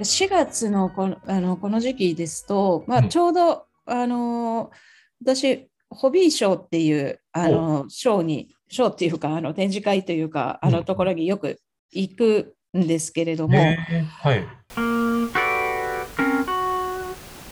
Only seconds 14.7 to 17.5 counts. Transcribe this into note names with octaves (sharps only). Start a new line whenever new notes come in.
A#3
F#4 G4 A4 B4 D5
C4 C#4 A#4
F#4